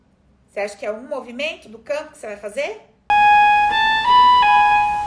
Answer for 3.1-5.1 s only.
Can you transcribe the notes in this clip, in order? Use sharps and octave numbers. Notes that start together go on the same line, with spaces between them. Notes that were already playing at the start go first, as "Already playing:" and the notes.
Already playing: G#5
A5
B5
G#5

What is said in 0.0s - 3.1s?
Você acha que é um movimento do campo que você vai fazer?